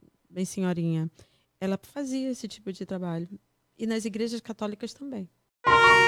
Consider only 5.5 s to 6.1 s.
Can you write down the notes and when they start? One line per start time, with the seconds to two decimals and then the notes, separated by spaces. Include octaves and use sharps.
5.67 A#4 C6
5.84 C#6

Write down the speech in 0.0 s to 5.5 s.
bem senhorinha. Ela fazia esse tipo de trabalho. E nas igrejas católicas também.